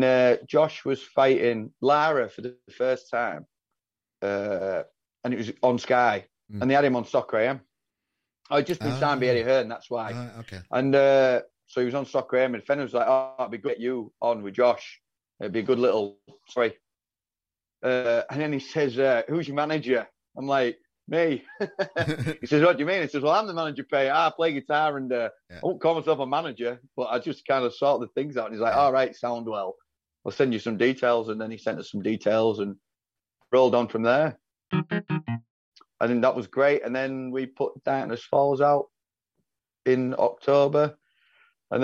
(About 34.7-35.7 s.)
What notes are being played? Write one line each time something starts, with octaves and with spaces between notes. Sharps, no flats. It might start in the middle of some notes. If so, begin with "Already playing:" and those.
D#3 F#3
F3 G#3
D#3 F#3
A#2